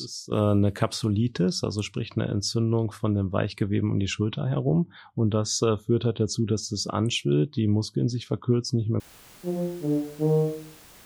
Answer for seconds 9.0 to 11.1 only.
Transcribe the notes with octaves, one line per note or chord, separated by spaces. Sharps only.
F3
D3
D#3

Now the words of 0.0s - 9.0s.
ist äh, eine Kapsulitis, also sprich eine Entzündung von dem Weichgeweben um die Schulter herum. Und das äh, führt halt dazu, dass es anschwillt, die Muskeln sich verkürzen, nicht mehr